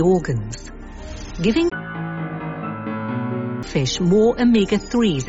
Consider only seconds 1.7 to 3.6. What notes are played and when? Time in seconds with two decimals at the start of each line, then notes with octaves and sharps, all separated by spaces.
1.71 A1 F#6
1.94 E3
2.17 G#1
2.40 G#1
2.63 A2 E6
2.86 A2
3.08 B2
3.31 F#3